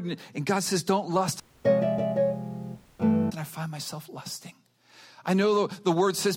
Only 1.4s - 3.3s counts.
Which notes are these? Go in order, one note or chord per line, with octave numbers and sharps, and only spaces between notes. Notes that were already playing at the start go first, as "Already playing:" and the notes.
C3 F3 G#3 C#5 D#5
D5 E5
D5 E5
C#5 D#5
G2 E3 A3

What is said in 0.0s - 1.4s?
and, and God says don't lust,